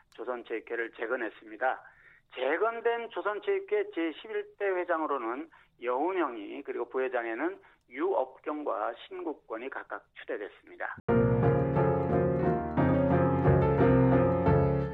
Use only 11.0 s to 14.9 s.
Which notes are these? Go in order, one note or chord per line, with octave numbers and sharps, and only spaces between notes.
C2 A#2 F3 A#4
D#2 C#3 F3
F#2 C#3 F3 A4
D#2 C#3 F3 F#4
F#4
D#2 D#3 F4
F2 C#3 F3 D#4
D#4
C#4
F#2 C#3 F3 C4
C#2 C#3 F3 F#4
A4
C2 C3 F3 A#4
F#2 F3
C#2 C#3 F3 A4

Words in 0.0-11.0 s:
조선체육회를 재건했습니다. 재건된 조선체육회 제11대 회장으로는 여운형이 그리고 부회장에는 유업경과 신국권이 각각 추대됐습니다.